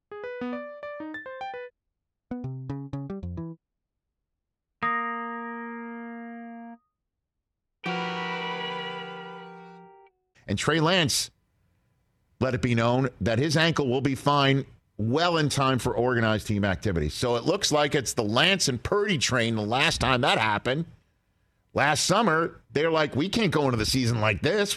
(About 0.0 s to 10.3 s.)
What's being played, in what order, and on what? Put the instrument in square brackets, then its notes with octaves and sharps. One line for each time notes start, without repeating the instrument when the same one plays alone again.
[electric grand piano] G#4
B4
B3
D5
D5
D#4
A6
C5
G5
B4
[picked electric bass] B3
C3
C#3
C#3
G3
F2
E3
[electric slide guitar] A#3 [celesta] D#6 A#6
[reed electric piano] F3 [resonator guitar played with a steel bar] F#4 [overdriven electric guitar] G4 A#4 [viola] B4 B5